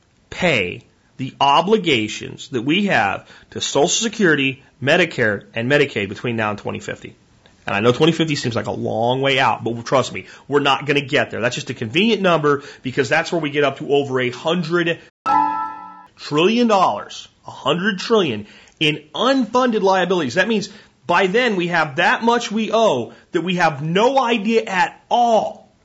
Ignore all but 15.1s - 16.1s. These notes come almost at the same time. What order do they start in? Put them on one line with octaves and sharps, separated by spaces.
E6 G#5 A5 B5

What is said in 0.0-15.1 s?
pay the obligations that we have to Social Security, Medicare, and Medicaid between now and 2050. And I know 2050 seems like a long way out, but trust me, we're not going to get there. That's just a convenient number because that's where we get up to over a hundred